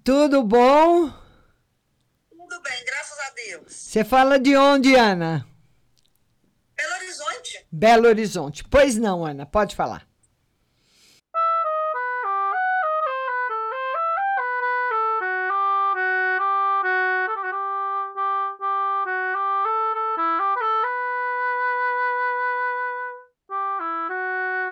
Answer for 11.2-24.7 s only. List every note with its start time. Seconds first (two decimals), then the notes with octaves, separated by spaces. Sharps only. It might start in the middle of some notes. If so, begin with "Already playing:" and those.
11.35 E5
11.64 D#5
11.94 B4
12.24 G4
12.53 F#5
12.83 D#5
13.02 D#5
13.06 C5
13.29 B4
13.50 A4
13.72 C5
13.94 E5
14.17 G5
14.39 B4
14.61 B4
14.91 A4
15.21 F#4
15.51 G4
15.95 F#4
16.39 G4
16.83 F#4
17.28 A4
17.36 G4
17.44 F#4
17.52 G4
18.16 G4
18.61 G4
19.06 F#4
19.35 G4
19.65 A4
19.94 A4
20.17 E4
20.39 G4
20.56 B4
20.61 A4
20.83 B4
23.50 G4
23.80 E4
24.10 F#4